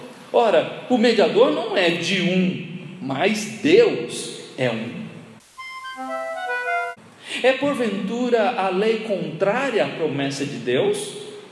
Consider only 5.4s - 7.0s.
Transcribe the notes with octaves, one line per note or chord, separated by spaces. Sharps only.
C6
G6
C4
E5
F#5
B4
F5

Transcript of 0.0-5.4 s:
Ora, o mediador não é de um, mas Deus é um.